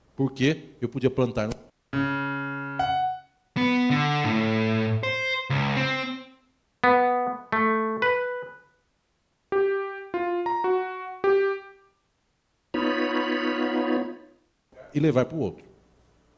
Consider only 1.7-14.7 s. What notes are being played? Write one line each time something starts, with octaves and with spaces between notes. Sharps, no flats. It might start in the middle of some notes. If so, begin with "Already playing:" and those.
C#3
F#5
B3
D3
A2
C5
C#2
C4
B3
A3
B4
G4
F4
A#5
F#4
G4
B3 D#4 F4 C#5 B5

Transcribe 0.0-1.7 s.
Porque eu podia plantar